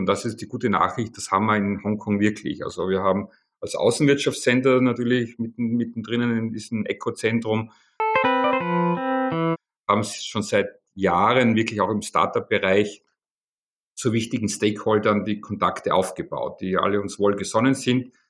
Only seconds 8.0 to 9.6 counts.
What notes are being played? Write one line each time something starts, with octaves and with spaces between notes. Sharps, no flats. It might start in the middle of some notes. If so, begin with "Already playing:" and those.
Already playing: A4
C5
C4 B4
D5
C5
F3 B4
C4
E3